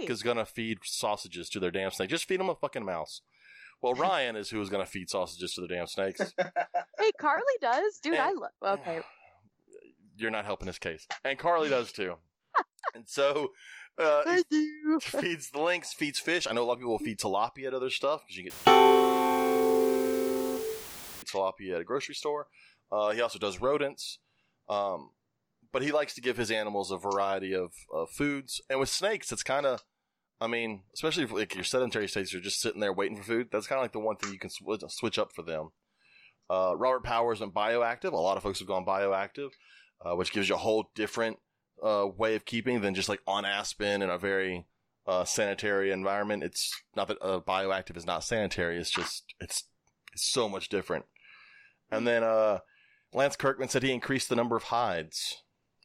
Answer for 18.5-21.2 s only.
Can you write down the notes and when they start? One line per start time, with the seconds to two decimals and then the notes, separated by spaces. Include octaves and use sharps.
18.67 C4 F#4 G4 A4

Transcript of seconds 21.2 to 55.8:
get tilapia at a grocery store. Uh, he also does rodents. Um, but he likes to give his animals a variety of, of foods. And with snakes, it's kind of, I mean, especially if like your sedentary snakes are just sitting there waiting for food, that's kind of like the one thing you can sw- switch up for them. Uh, Robert Powers went bioactive. A lot of folks have gone bioactive, uh, which gives you a whole different uh, way of keeping than just like on aspen in a very uh, sanitary environment. It's not that uh, bioactive is not sanitary. It's just it's it's so much different. And then uh, Lance Kirkman said he increased the number of hides,